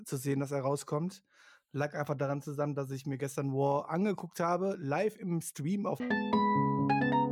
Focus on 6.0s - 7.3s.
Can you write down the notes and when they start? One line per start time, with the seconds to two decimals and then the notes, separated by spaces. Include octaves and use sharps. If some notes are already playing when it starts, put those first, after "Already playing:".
Already playing: B3
6.10 G#3 A5
6.33 G#3 B5
6.55 C#3
6.78 C#3
6.89 G#5
7.01 B3 A5
7.12 A#5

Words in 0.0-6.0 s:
zu sehen, dass er rauskommt. Lag einfach daran zusammen, dass ich mir gestern War angeguckt habe, live im Stream auf